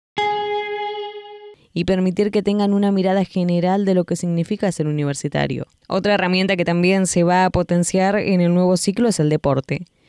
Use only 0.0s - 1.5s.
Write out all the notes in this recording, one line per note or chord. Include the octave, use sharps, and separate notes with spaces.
G#4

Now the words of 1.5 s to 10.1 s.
y permitir que tengan una mirada general de lo que significa ser universitario. Otra herramienta que también se va a potenciar en el nuevo ciclo es el deporte.